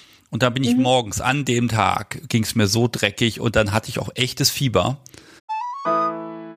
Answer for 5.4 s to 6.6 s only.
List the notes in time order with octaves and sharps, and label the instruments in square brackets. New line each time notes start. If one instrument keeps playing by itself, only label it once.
[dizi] A5
B5
C#6
[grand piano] E3 A3 E4 B4 [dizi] D#6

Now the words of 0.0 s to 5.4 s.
Und da bin ich mhm. morgens an dem Tag, ging es mir so dreckig und dann hatte ich auch echtes Fieber.